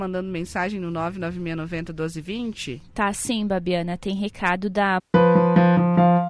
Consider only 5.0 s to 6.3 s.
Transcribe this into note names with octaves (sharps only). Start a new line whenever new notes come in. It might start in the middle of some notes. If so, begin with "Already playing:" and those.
F3 B4
F3
F3
F3
F3 F5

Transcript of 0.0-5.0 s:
mandando mensagem no 99690 1220? Tá sim, Babiana. Tem recado da